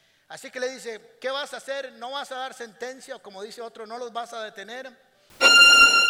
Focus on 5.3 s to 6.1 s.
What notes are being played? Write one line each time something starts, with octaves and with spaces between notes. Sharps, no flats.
F6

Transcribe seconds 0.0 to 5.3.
Así que le dice, ¿qué vas a hacer? ¿No vas a dar sentencia? Como dice otro, ¿no los vas a detener?